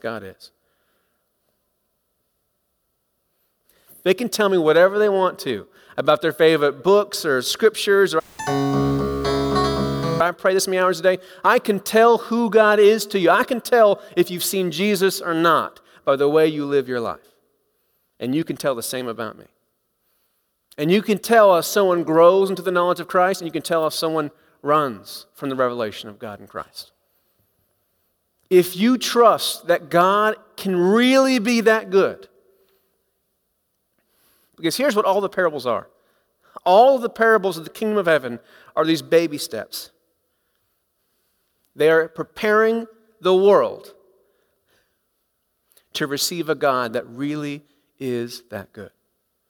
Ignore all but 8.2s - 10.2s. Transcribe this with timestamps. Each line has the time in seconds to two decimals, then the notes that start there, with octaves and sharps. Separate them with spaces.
8.39 A5
8.47 C#3 F#5
8.73 C#2
8.99 C#2
9.25 C#3 E4
9.51 C#2 F#4
9.64 E4
9.77 C#2
10.03 E3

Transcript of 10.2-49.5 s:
I pray this many hours a day. I can tell who God is to you. I can tell if you've seen Jesus or not by the way you live your life. And you can tell the same about me. And you can tell if someone grows into the knowledge of Christ, and you can tell if someone runs from the revelation of God in Christ. If you trust that God can really be that good, because here's what all the parables are all the parables of the kingdom of heaven are these baby steps. They are preparing the world to receive a God that really is that good.